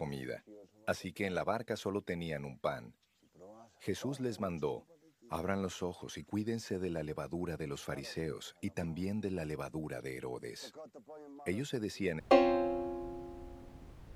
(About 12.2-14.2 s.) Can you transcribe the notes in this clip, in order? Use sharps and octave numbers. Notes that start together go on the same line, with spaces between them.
C4 C#4 F4 C5 C#5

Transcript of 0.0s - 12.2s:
comida, así que en la barca solo tenían un pan. Jesús les mandó, abran los ojos y cuídense de la levadura de los fariseos y también de la levadura de Herodes. Ellos se decían